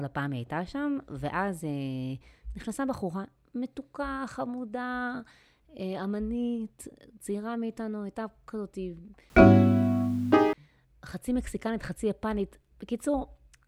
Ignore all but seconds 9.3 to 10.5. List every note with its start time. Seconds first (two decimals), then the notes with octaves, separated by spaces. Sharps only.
9.36 G#2 G3 B3 C#4 E4 F#4 G4
10.32 D#4 G4 G#4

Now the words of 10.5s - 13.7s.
חצי מקסיקנית, חצי יפנית. בקיצור,